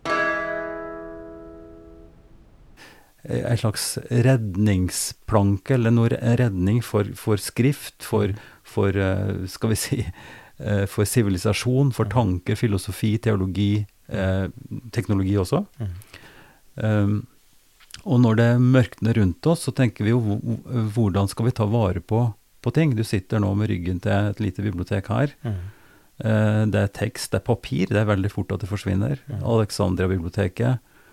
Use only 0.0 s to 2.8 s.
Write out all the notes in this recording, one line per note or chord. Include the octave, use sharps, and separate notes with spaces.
E3 G#3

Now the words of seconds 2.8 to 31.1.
en slags redningsplanke, eller noe redning for, for skrift, for, for, eh, skal vi si, eh, for sivilisasjon, for tanker, filosofi, teologi, eh, teknologi også. Mm. Um, og når det mørkner rundt oss, så tenker vi jo hvordan skal vi ta vare på, på ting? Du sitter nå med ryggen til et lite bibliotek her. Mm. Uh, det er tekst, det er papir. Det er veldig fort at det forsvinner. Mm. Alexandria-biblioteket